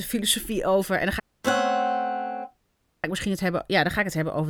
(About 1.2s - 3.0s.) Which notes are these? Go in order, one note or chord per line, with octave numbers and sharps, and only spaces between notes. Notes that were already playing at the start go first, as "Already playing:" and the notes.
A3 C4 C#4 F#5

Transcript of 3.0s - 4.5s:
ik misschien het hebben, ja, dan ga ik het hebben over